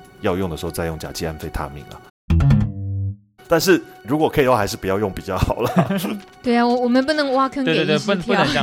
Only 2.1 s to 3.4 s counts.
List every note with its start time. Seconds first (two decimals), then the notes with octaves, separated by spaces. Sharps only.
2.30 E2
2.40 C#3
2.50 G#2
2.60 G2